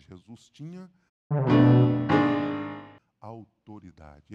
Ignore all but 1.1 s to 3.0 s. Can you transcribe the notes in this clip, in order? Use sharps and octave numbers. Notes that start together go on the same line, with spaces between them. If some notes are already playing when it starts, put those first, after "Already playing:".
D3
C3
F2 B2 D3 A3 D4
G#1 G#2 G#3 D4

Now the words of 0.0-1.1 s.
Jesus tinha